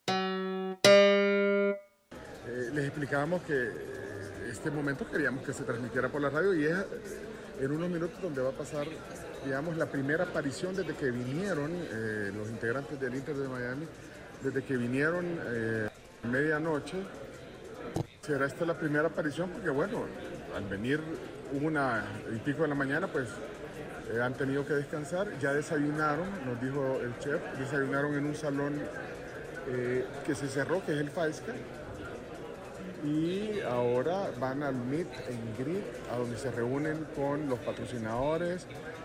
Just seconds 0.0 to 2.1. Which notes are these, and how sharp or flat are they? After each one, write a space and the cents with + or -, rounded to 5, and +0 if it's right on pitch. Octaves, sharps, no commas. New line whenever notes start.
F#3 +35
G3 +40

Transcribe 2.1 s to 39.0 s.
eh, les explicábamos que este momento queríamos que se transmitiera por la radio y es eh, en unos minutos donde va a pasar, digamos, la primera aparición desde que vinieron eh, los integrantes del Inter de Miami, desde que vinieron eh, a medianoche. Será esta la primera aparición porque, bueno, al venir una y pico de la mañana, pues eh, han tenido que descansar. Ya desayunaron, nos dijo el chef, desayunaron en un salón que se cerró, que es el Faisca. Y ahora van al Meet and Greet, a donde se reúnen con los patrocinadores,